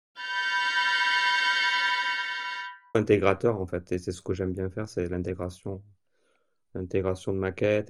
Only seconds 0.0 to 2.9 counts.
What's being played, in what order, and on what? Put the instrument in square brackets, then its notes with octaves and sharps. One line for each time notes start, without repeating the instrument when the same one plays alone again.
[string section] B5 F6 G6 A6 A#6 C#7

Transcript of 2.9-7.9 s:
intégrateur en fait, et c'est ce que j'aime bien faire, c'est l'intégration l'intégration de maquettes